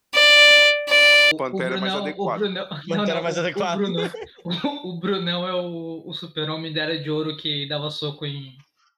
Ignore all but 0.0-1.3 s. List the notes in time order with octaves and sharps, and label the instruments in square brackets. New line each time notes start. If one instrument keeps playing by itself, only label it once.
[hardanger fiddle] D5
D5